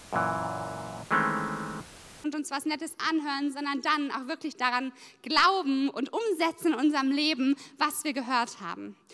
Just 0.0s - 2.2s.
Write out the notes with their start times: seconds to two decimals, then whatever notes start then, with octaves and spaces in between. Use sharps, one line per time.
0.13 F#2 A#2 E3
1.11 D#3 E3 G#3 A3 C4 C#4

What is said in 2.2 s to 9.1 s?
und uns was Nettes anhören, sondern dann auch wirklich daran glauben und umsetzen in unserem Leben, was wir gehört haben.